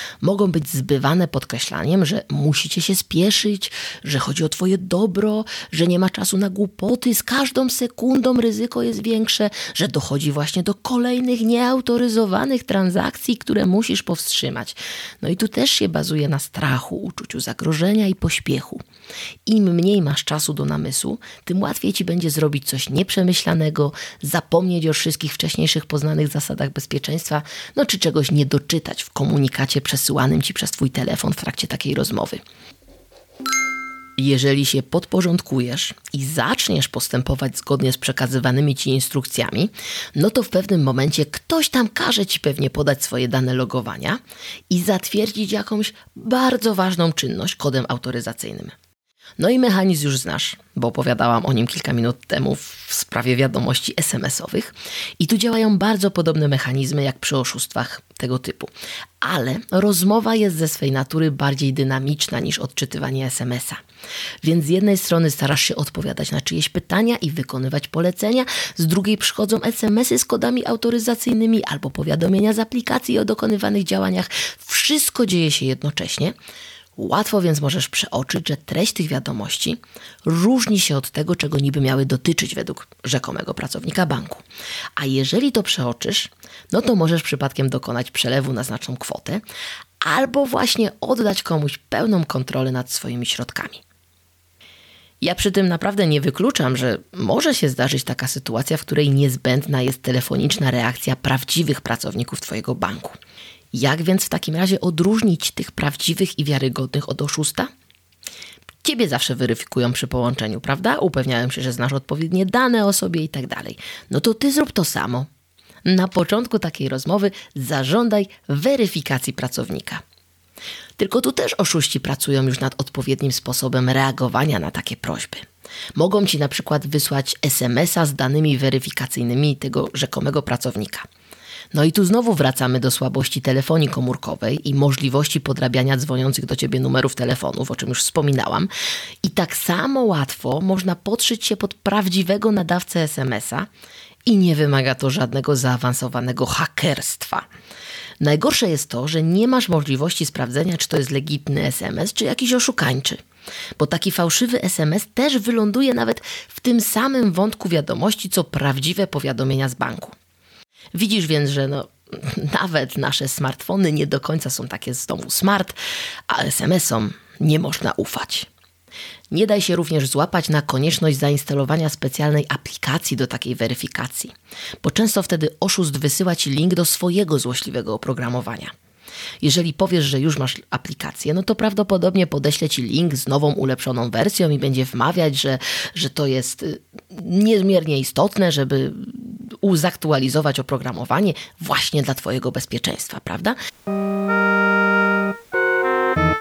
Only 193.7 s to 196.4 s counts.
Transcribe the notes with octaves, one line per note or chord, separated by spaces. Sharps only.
G3 D#5
A#4
F#4 A#4 C5 F#5
C4
E2 D#3 A4 D#5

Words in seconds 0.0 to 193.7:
mogą być zbywane podkreślaniem, że musicie się spieszyć, że chodzi o Twoje dobro, że nie ma czasu na głupoty, z każdą sekundą ryzyko jest większe, że dochodzi właśnie do kolejnych nieautoryzowanych transakcji, które musisz powstrzymać. No i tu też się bazuje na strachu, uczuciu zagrożenia i pośpiechu. Im mniej masz czasu do namysłu, tym łatwiej ci będzie zrobić coś nieprzemyślanego, zapomnieć o wszystkich wcześniejszych poznanych zasadach bezpieczeństwa, no czy czegoś nie doczytać w komunikacie przesyłanym ci przez twój telefon w trakcie takiej rozmowy. Jeżeli się podporządkujesz i zaczniesz postępować zgodnie z przekazywanymi ci instrukcjami, no to w pewnym momencie ktoś tam każe ci pewnie podać swoje dane logowania i zatwierdzić jakąś bardzo ważną czynność kodem autoryzacyjnym. No i mechanizm już znasz, bo opowiadałam o nim kilka minut temu w sprawie wiadomości SMS-owych. I tu działają bardzo podobne mechanizmy jak przy oszustwach tego typu. Ale rozmowa jest ze swej natury bardziej dynamiczna niż odczytywanie SMS-a. Więc z jednej strony starasz się odpowiadać na czyjeś pytania i wykonywać polecenia, z drugiej przychodzą SMS-y z kodami autoryzacyjnymi albo powiadomienia z aplikacji o dokonywanych działaniach. Wszystko dzieje się jednocześnie. Łatwo więc możesz przeoczyć, że treść tych wiadomości różni się od tego, czego niby miały dotyczyć według rzekomego pracownika banku. A jeżeli to przeoczysz, no to możesz przypadkiem dokonać przelewu na znaczną kwotę albo właśnie oddać komuś pełną kontrolę nad swoimi środkami. Ja przy tym naprawdę nie wykluczam, że może się zdarzyć taka sytuacja, w której niezbędna jest telefoniczna reakcja prawdziwych pracowników Twojego banku. Jak więc w takim razie odróżnić tych prawdziwych i wiarygodnych od oszusta? Ciebie zawsze weryfikują przy połączeniu, prawda? Upewniają się, że znasz odpowiednie dane o sobie i tak dalej. No to ty zrób to samo. Na początku takiej rozmowy zażądaj weryfikacji pracownika. Tylko tu też oszuści pracują już nad odpowiednim sposobem reagowania na takie prośby. Mogą ci na przykład wysłać SMS-a z danymi weryfikacyjnymi tego rzekomego pracownika. No i tu znowu wracamy do słabości telefonii komórkowej i możliwości podrabiania dzwoniących do ciebie numerów telefonów, o czym już wspominałam. I tak samo łatwo można podszyć się pod prawdziwego nadawcę SMS-a i nie wymaga to żadnego zaawansowanego hakerstwa. Najgorsze jest to, że nie masz możliwości sprawdzenia, czy to jest legitny SMS, czy jakiś oszukańczy. Bo taki fałszywy SMS też wyląduje nawet w tym samym wątku wiadomości, co prawdziwe powiadomienia z banku. Widzisz więc, że no, nawet nasze smartfony nie do końca są takie z domu smart, a SMS-om nie można ufać. Nie daj się również złapać na konieczność zainstalowania specjalnej aplikacji do takiej weryfikacji, bo często wtedy oszust wysyła ci link do swojego złośliwego oprogramowania. Jeżeli powiesz, że już masz aplikację, no to prawdopodobnie podeślę ci link z nową, ulepszoną wersją i będzie wmawiać, że, że to jest y, niezmiernie istotne, żeby zaktualizować oprogramowanie właśnie dla Twojego bezpieczeństwa, prawda?